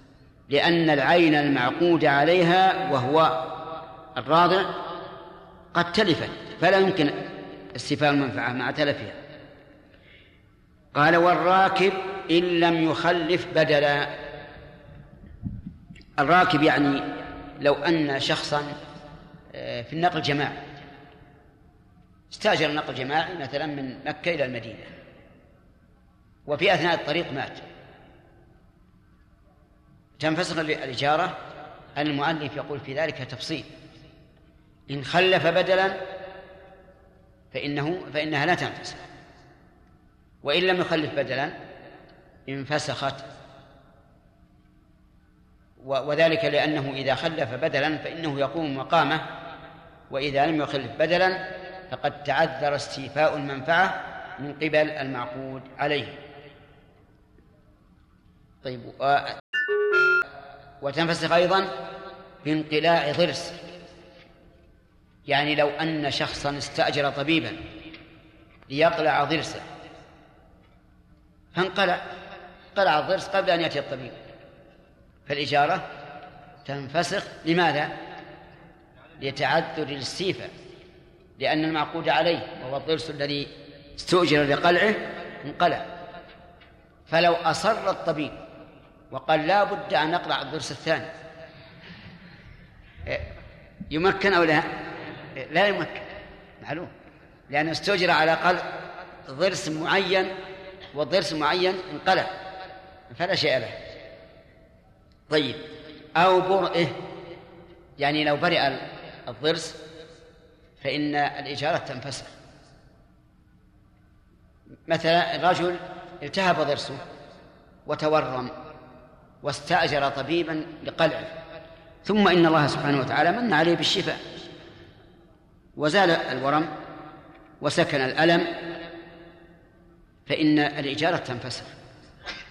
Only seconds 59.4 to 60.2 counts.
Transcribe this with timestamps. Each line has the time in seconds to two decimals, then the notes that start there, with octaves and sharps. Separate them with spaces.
59.53 F#6 A6 F7
59.68 G#4
59.91 F#4 F6 G#6 E7